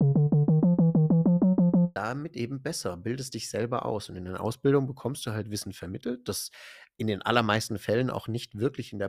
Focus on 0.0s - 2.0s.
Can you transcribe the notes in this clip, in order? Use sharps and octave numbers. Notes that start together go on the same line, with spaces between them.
C#3
D3
D3
D#3
F3
E3
D#3
E3
F3
F#3
F3
F3